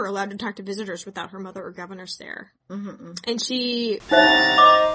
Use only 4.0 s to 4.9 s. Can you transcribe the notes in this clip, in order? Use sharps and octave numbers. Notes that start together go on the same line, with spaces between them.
C2 C#4 D#4 C5 E5 F#5 A#5 A6
C5 D#5 D6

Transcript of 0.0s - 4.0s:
allowed to talk to visitors without her mother or governess there, and she